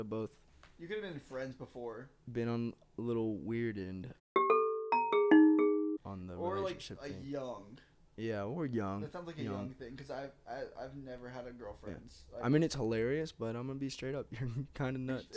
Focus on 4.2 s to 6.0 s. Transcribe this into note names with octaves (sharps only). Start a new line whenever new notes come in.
G4
A4
A#5
G#4
D#4
G#4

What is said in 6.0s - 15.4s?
on the or like relationship like thing. young. Yeah, we're young. That sounds like a young. young, thing because I've I, I've never had a girlfriend. Like, I mean, it's hilarious, but I'm gonna be straight up. You're kind of nuts.